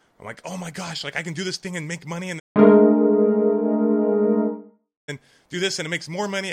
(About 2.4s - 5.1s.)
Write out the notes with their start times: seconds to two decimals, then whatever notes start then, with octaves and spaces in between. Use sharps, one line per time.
2.56 G#3 A3 D4 G#4 A#4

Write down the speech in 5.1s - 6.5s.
then do this and it makes more money.